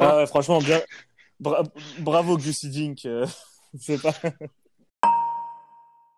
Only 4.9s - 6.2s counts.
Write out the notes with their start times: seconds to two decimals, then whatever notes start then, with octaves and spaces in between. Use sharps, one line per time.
5.03 A#5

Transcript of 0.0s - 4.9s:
Ah ouais, franchement, bien. Bra- bravo Gucci Dink. euh, c'est pas.